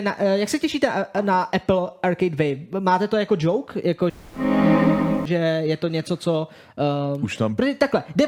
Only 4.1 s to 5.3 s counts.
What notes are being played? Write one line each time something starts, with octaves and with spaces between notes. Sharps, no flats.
E3 G#3 C4 C#4 D#4